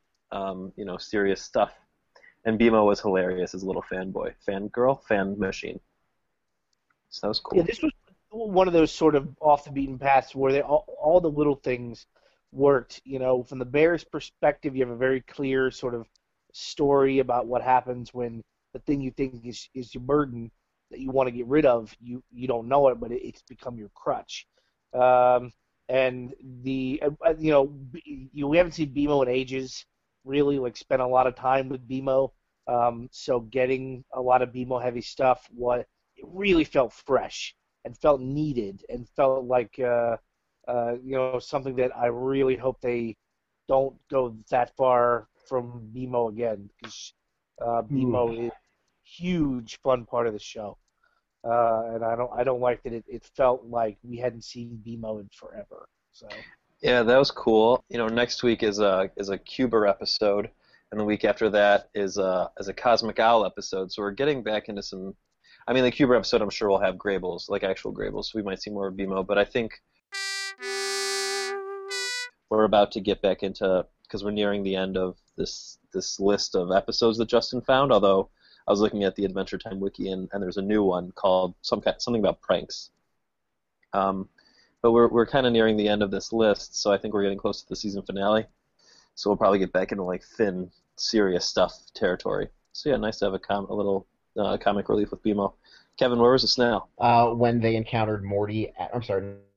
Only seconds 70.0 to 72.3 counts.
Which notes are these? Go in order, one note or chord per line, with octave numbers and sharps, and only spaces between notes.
G4
B3 G4
B4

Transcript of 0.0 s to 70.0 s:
um, you know serious stuff. And BMO was hilarious as a little fanboy, fangirl, fan machine. So that was cool. Yeah, this was one of those sort of off the beaten paths where they all, all the little things worked. You know, from the Bears' perspective, you have a very clear sort of story about what happens when the thing you think is is your burden that you want to get rid of, you you don't know it, but it, it's become your crutch. Um, and the uh, you know you we haven't seen BMO in ages. Really, like spent a lot of time with BMO. Um, so getting a lot of BMO heavy stuff, what it really felt fresh and felt needed and felt like uh, uh, you know something that I really hope they don't go that far from BMO again because uh, BMO is a huge fun part of the show, uh, and I don't I don't like that it, it felt like we hadn't seen BMO in forever. So Yeah, that was cool. You know, next week is a is a Cuber episode, and the week after that is a is a Cosmic Owl episode. So we're getting back into some. I mean, the Cuber episode, I'm sure we'll have Graybles, like actual Graybles. So we might see more of BMO, but I think